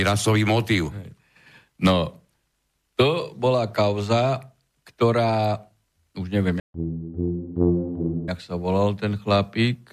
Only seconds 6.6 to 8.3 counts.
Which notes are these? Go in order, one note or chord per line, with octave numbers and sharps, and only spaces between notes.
E2
F2
F2
E2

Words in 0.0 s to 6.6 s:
rasový motív. No, to bola kauza, ktorá už neviem,